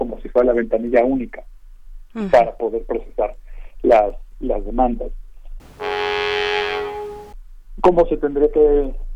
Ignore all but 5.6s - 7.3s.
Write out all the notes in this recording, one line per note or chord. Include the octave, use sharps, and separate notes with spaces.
F#2 G#4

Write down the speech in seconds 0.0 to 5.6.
como si fuera la ventanilla única para poder procesar las, las demandas.